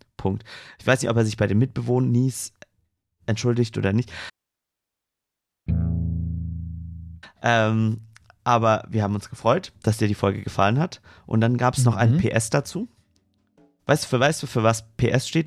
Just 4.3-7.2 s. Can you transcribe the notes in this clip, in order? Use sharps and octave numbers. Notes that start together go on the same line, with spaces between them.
E2 A2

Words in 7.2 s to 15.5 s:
Ähm, aber wir haben uns gefreut, dass dir die Folge gefallen hat. Und dann gab es noch ein Mhm. PS dazu. Weißt du, für, weißt du, für was PS steht?